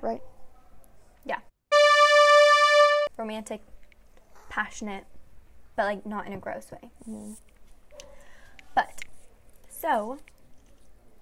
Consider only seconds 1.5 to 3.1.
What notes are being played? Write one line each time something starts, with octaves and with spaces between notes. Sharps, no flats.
D5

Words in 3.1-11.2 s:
romantic, passionate, but like not in a gross way. Mhm. But so